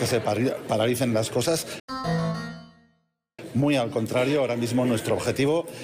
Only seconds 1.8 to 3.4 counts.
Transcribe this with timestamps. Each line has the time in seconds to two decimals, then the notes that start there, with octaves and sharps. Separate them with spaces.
1.89 C4
2.04 A2 E3 A#3
2.18 A3
2.34 A#3